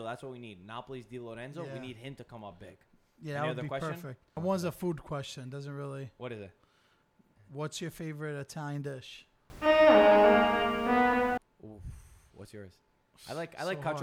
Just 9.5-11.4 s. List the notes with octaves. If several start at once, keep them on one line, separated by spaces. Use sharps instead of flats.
D#4
G#3
A#3
B3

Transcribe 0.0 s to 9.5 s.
That's what we need. Napoli's Di Lorenzo. Yeah. We need him to come up big. Yeah, Any that would be question? perfect. One's a food question. Doesn't really. What is it? What's your favorite Italian dish?